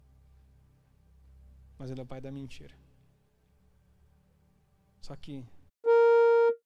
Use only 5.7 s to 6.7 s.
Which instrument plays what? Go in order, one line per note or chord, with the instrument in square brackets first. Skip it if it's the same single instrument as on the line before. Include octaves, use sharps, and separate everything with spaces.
[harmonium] A#4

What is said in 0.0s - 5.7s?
Mas ele é o pai da mentira. Só que